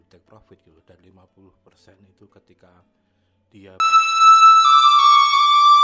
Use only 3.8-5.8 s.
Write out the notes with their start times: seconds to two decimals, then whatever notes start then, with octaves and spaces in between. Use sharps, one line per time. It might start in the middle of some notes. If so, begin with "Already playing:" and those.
Already playing: E6
4.65 D6
4.99 C#6
5.33 D6